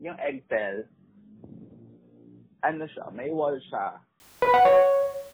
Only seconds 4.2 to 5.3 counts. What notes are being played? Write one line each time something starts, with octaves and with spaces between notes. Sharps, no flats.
B4
F#5
C#5